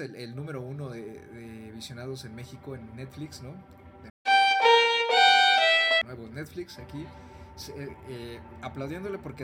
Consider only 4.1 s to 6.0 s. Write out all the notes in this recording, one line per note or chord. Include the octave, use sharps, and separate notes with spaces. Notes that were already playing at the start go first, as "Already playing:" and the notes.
G5
A#4
F#5 G5
E5